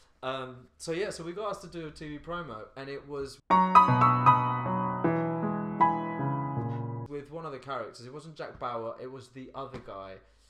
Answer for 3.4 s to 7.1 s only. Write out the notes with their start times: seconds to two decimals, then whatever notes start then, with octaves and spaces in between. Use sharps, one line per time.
3.50 F#3 A#5 C#6
3.75 B5 D#6
3.88 B2
4.01 C#6 E6
4.26 B2 B5 D#6
4.66 F#3
5.04 E3
5.42 G#3
5.80 E3 G#5 B5
6.19 C#3
6.57 A#2